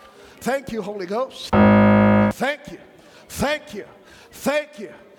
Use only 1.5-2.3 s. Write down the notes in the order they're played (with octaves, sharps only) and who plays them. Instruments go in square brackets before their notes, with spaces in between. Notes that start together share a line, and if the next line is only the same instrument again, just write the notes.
[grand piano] G#1